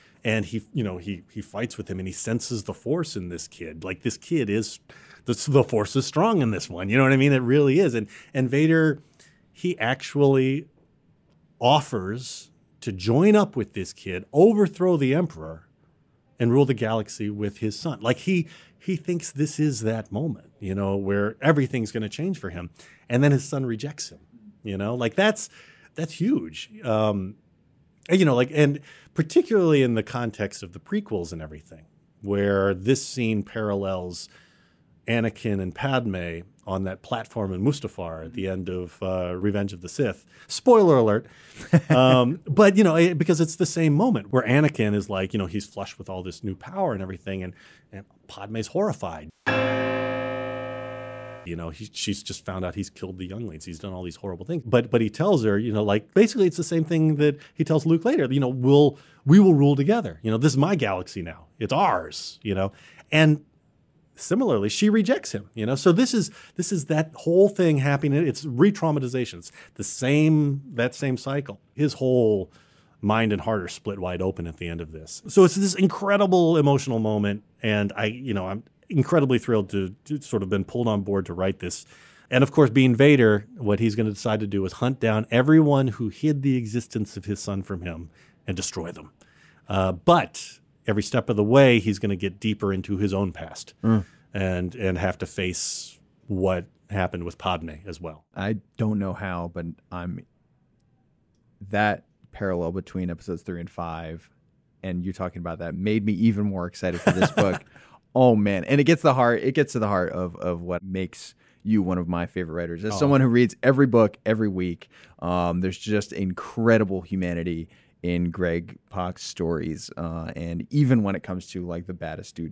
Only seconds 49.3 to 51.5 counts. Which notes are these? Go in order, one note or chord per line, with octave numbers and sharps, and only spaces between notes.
A1 C4 G#6 E7